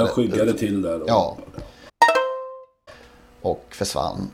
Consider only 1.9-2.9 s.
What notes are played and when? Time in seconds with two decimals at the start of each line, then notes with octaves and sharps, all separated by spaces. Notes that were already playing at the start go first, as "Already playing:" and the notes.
2.02 A#5
2.08 E5
2.15 C5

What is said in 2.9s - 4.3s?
Och försvann.